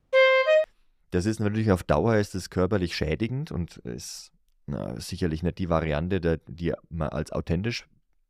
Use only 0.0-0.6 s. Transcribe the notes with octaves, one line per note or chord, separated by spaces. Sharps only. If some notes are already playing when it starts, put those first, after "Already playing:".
C5
D#5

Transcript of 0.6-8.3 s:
Das ist natürlich auf Dauer ist es körperlich schädigend und ist na, sicherlich nicht die Variante, der, die man als authentisch